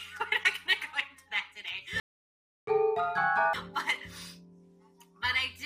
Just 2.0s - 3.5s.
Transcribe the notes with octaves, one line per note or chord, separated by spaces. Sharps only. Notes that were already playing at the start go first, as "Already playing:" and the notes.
G#4 A4 G5 A5
F5 A5 D#6 F6
G5 G#5 C#6 E6 F#6 G#6
E5 G#5 A#5 D6 F#6 G6